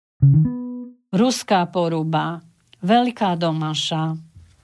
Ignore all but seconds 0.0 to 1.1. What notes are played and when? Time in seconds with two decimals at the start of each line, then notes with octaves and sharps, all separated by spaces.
0.22 C#3
0.34 D#3
0.45 B3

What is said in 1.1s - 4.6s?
Ruská poruba, Veľká domaša,